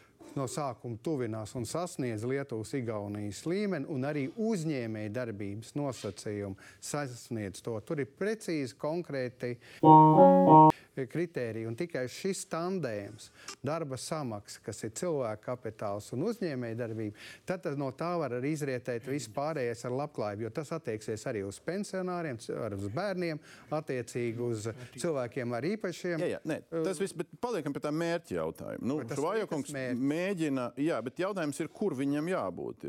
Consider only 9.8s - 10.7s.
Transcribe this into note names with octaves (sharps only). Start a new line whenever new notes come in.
D#3
F#3 C#4
D#3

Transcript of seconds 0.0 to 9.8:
no sākuma tuvinās un sasniedz Lietuvas, Igaunijas līmeni, un arī uzņēmēja darbības nosacījumi sasniedz to. Tur ir precīzi, konkrēti